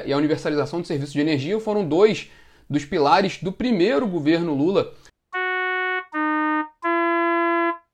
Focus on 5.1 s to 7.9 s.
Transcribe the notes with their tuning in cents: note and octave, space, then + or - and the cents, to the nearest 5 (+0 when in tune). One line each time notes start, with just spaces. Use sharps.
F#4 -5
D#4 -25
E4 +45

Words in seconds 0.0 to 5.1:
e a universalização do serviço de energia foram dois dos pilares do primeiro governo Lula